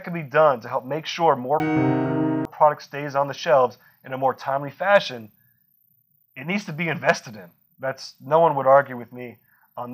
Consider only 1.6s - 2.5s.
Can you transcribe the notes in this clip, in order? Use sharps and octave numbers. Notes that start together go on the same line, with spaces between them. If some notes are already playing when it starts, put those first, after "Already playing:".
Already playing: D#3 F#5
C3
D#3